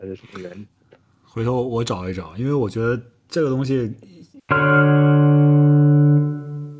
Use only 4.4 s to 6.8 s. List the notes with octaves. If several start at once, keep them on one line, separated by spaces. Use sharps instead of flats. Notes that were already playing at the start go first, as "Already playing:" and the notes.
D3 F#4 C#5 C6 F6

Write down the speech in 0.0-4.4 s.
原理。回头我找一找，因为我觉得这个东西